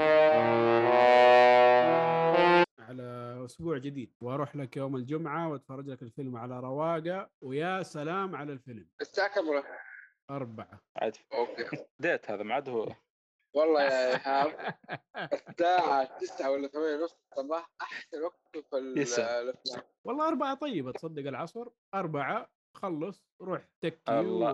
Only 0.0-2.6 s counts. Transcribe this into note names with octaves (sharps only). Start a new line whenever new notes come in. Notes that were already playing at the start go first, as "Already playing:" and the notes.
Already playing: D#3
A#2
B2
E3
F3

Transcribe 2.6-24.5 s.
على أسبوع جديد وأروح لك يوم الجمعة وأتفرج لك الفيلم على رواقة ويا سلام على الفيلم راح؟ أربعة. عاد. أوكي. ديت هذا ما عاد هو. والله يا إيهاب الساعة 9 ولا 8 ونص الصباح أحسن وقت في ال- يسلم. الأفلام. والله أربعة طيبة تصدق العصر. أربعة خلص روح تكي الله.